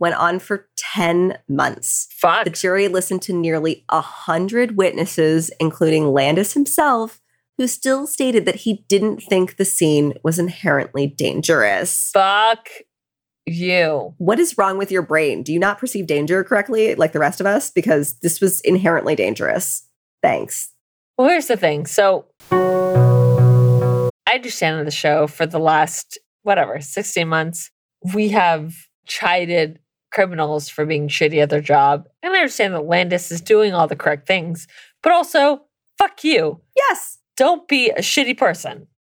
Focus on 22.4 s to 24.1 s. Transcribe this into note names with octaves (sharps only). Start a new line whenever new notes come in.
F#3 F#4
B2
B2
B2